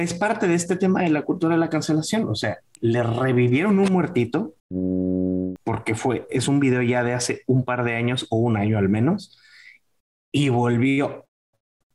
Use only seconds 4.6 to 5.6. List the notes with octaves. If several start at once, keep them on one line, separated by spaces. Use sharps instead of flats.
F#2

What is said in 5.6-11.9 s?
porque fue, es un video ya de hace un par de años o un año al menos y volvió